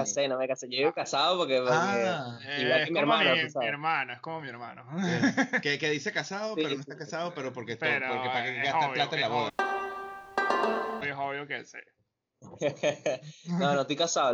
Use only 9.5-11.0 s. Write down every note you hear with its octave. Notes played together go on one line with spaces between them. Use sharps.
G4
G4
F4
A3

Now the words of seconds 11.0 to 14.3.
obvio, es obvio que sí. no, no estoy casado.